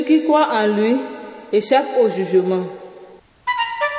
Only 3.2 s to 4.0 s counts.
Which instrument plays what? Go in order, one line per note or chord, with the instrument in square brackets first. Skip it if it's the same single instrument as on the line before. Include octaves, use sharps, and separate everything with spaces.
[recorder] B5
A#5
D5